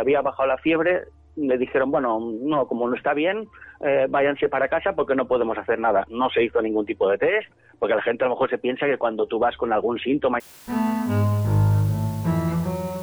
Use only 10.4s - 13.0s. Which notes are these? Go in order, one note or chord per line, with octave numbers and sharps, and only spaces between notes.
A3 B3
G#2 G#3
G#1 D#3
A2
F2 E3
F#3